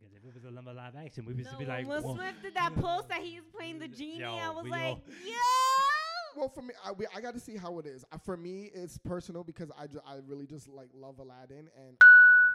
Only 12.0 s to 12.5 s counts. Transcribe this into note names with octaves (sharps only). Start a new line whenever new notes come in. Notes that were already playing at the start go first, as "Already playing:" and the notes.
F#6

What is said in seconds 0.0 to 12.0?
Because if it was a live action, we would No, be like, Will. Smith did that post that he's playing the genie, Yo, I was like, all- yo. Well, for me, I, we, I got to see how it is. Uh, for me, it's personal because I, ju- I really just like love Aladdin and